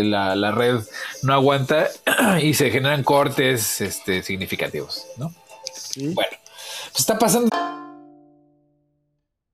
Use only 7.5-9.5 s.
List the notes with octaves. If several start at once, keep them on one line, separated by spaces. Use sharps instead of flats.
D3 F4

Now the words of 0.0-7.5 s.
la, red no aguanta y se generan cortes este, significativos, ¿no? Bueno, pues está pasando